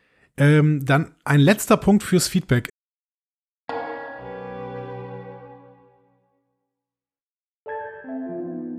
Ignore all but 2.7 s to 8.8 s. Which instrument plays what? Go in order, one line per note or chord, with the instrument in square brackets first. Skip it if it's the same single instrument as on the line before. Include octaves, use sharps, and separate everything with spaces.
[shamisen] D#3 [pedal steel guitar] C#4
[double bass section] B1 [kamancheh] G4 B4
[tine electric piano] A4 D5 A5 G#6 A6
G6
C4 E5
F3 F4
B3 D#4